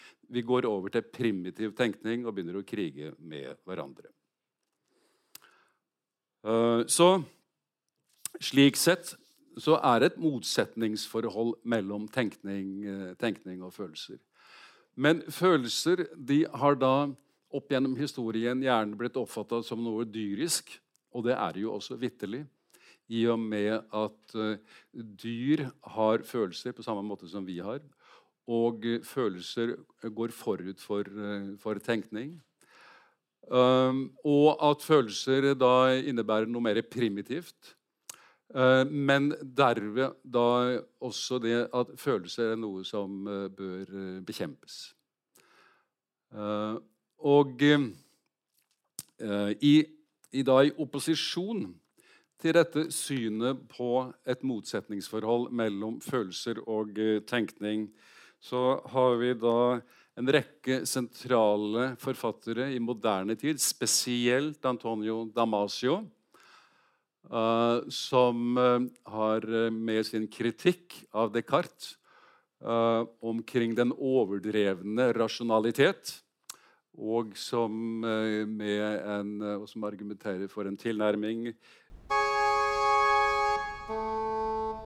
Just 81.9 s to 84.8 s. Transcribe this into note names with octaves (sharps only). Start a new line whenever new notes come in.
G#4 C#5 G#5 C#6
A3